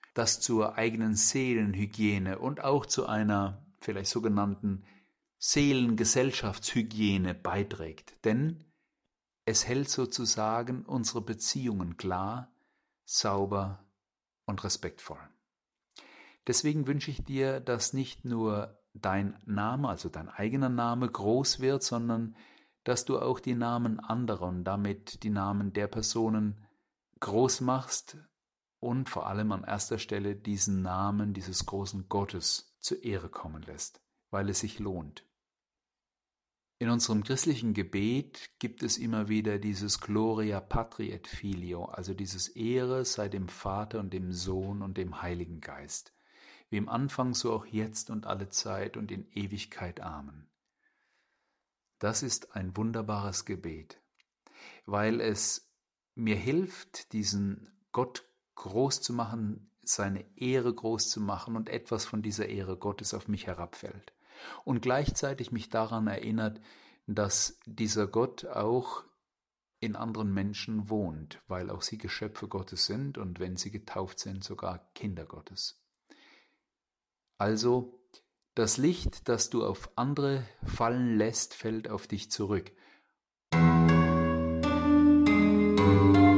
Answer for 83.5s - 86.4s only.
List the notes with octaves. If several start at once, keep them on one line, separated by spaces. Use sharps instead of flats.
E2
C#5
D4
G#3
G2
F4